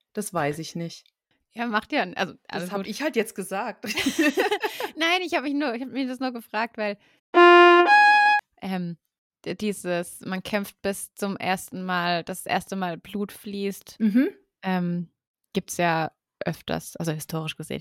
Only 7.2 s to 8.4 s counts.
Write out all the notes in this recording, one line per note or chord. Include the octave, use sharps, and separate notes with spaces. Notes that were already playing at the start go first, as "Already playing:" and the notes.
F4
G#5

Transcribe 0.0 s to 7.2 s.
Das weiß ich nicht. Ja, macht ja. Also, Das alles habe ich halt jetzt gesagt. Nein, ich habe mich nur, ich habe mir das nur gefragt, weil